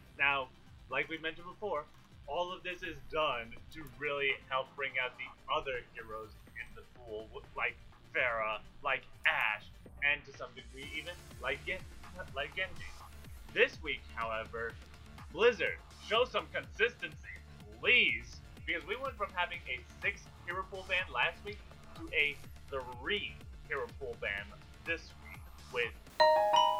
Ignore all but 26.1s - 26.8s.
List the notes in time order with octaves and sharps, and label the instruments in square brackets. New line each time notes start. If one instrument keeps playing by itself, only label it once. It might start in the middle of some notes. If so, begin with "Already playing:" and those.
[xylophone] D#5 [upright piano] A#5
[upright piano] G#5
[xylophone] G#5 B5 [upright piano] A#5